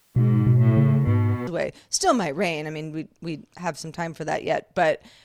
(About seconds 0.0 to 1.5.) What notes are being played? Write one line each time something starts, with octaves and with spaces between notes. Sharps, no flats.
G#2 B2
B2
A2
C#3
G#2 B2